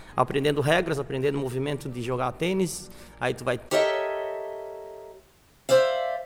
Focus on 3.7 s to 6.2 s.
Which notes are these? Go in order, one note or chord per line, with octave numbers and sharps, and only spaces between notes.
G4 A4 A#4 C#5 D#5 E5
C5 D5 E5 F5